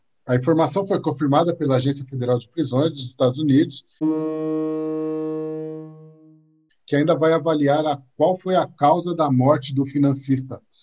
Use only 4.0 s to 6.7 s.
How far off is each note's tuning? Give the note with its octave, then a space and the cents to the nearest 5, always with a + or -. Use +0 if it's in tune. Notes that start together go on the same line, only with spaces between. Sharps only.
D#3 +10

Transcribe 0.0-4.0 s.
a informação foi confirmada pela Agência Federal de Prisões dos Estados Unidos,